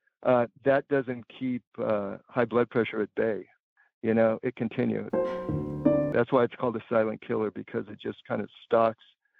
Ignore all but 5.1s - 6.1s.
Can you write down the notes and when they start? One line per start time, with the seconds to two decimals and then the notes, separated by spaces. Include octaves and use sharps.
5.13 F#3 C5
5.49 D2
5.85 D3 D5